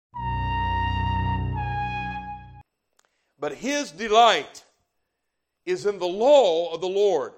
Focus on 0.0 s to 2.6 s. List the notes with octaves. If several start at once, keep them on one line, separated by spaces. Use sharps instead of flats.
B1 F#2 A#5
G#5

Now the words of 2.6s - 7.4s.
But his delight is in the law of the Lord.